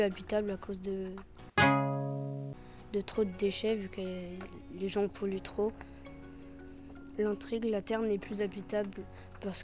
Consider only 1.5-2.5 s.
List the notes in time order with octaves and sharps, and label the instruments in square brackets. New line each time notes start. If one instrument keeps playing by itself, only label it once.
[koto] C#3 G#3 G#4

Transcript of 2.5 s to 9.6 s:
de trop de déchets vu que les gens polluent trop. L'intrigue, la Terre n'est plus habitable parce